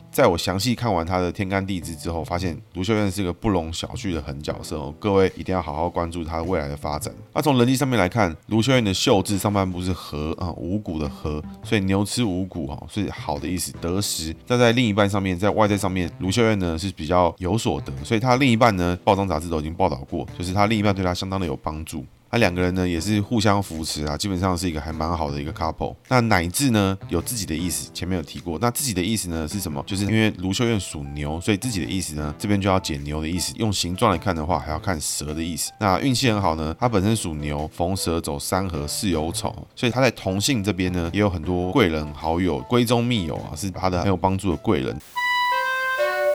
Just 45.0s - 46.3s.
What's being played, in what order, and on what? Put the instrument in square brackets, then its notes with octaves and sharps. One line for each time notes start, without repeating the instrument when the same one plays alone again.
[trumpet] B5
C5
[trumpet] F#4 [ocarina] D5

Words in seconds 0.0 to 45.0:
在我详细看完他的天干地支之后，发现卢秀燕是个不容小觑的狠角色哦。各位一定要好好关注他未来的发展。那从人际上面来看，卢秀燕的秀字上半部是禾啊，五谷的禾，所以牛吃五谷哈，是好的意思，得食。但在另一半上面，在外在上面，卢秀燕呢是是比较有所得，所以他另一半呢。报章杂志都已经报道过，就是他另一半对他相当的有帮助。那两个人呢，也是互相扶持啊，基本上是一个还蛮好的一个 couple。那乃字呢，有自己的意思，前面有提过。那自己的意思呢是什么？就是因为卢秀燕属牛，所以自己的意思呢，这边就要解牛的意思。用形状来看的话，还要看蛇的意思。那运气很好呢，他本身属牛，逢蛇走三合，巳酉丑，所以他在同性这边呢，也有很多贵人好友、闺中密友啊，是他的很有帮助的贵人。